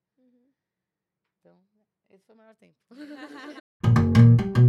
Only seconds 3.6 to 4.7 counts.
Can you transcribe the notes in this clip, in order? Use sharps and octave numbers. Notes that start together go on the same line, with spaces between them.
A#1 G2
F#1
A#2 E3
G3
B2